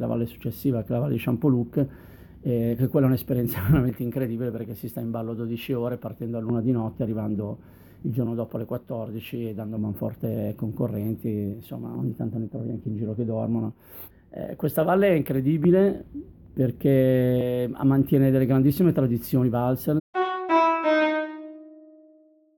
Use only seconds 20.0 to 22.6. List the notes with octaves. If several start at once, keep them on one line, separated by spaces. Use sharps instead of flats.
F#4
E4
D#4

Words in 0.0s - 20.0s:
valle successiva che è la valle di Champoluc, eh, che quella è un'esperienza veramente incredibile perché si sta in ballo 12 ore partendo a luna di notte, arrivando il giorno dopo alle 14 dando manforte ai concorrenti, insomma ogni tanto ne trovi anche in giro che dormono. Eh, questa valle è incredibile perché mantiene delle grandissime tradizioni valser